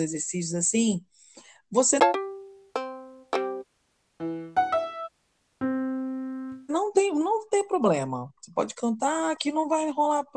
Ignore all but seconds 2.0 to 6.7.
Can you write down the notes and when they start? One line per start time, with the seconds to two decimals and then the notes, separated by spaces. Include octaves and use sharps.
2.01 F4 C#5 A5
2.14 G4
2.76 C4
3.33 G3 C4 G4
4.20 E3
4.57 F#5
4.72 E5
5.61 C4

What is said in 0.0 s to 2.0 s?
exercícios assim, você